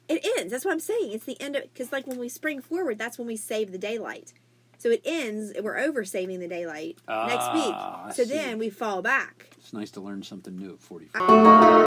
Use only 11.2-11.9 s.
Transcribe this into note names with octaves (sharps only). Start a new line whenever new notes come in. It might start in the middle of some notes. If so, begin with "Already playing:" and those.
Already playing: F#3
A3 F#4
A#3 D#4
A3 F4